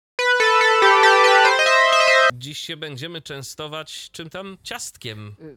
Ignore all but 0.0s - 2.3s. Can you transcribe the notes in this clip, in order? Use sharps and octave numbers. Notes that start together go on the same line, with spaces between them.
B4
A4
A4
G4
G4
B4
C5
D#5
E5
E5
D#5
C5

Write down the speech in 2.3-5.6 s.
Dziś się będziemy częstować czym tam ciastkiem.